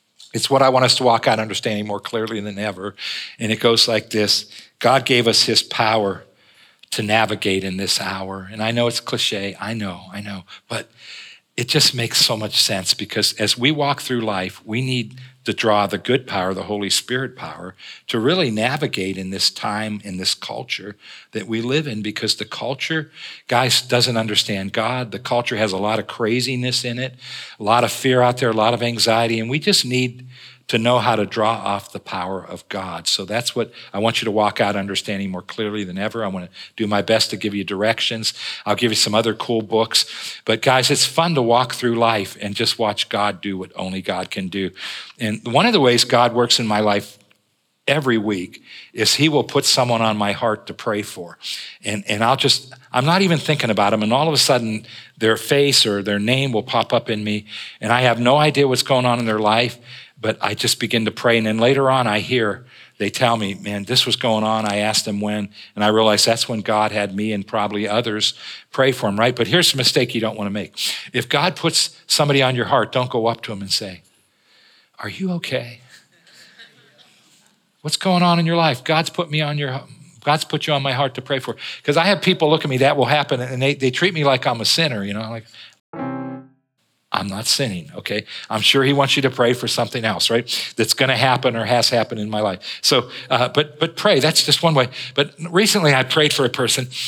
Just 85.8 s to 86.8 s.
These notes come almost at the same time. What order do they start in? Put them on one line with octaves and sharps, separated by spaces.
E3 C#4 C4 C3